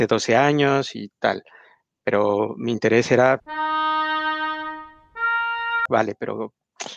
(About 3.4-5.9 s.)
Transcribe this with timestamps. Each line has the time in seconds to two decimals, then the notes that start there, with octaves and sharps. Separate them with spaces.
3.48 D#4
5.17 A#4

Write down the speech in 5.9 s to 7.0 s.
vale, pero,